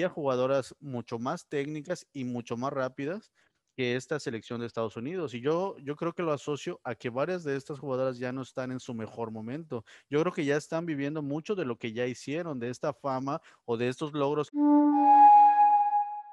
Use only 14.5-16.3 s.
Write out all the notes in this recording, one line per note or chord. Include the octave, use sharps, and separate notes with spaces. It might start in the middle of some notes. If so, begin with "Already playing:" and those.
D4
G#5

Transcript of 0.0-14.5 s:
a jugadoras mucho más técnicas y mucho más rápidas que esta selección de Estados Unidos. Y yo, yo creo que lo asocio a que varias de estas jugadoras ya no están en su mejor momento. Yo creo que ya están viviendo mucho de lo que ya hicieron, de esta fama o de estos logros